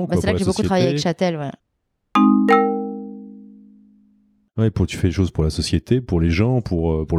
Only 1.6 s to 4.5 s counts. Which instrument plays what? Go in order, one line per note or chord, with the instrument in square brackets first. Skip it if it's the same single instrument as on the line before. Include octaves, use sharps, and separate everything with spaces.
[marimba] G#3 C4 D#4 [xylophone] D#6
[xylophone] A#4 G5 E6 [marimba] A#6